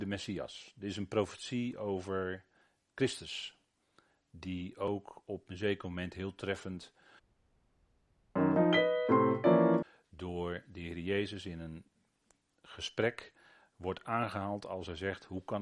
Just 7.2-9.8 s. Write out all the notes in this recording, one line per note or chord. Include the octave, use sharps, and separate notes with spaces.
F#2 D#3
F3 D#4
B4 D#5 B6 G7
A2 C3 C4 C6
E3 F3 A#3 C#4 E4 D5